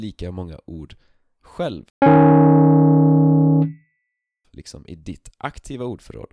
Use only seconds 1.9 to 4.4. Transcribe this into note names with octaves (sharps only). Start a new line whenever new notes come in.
D#3 C#4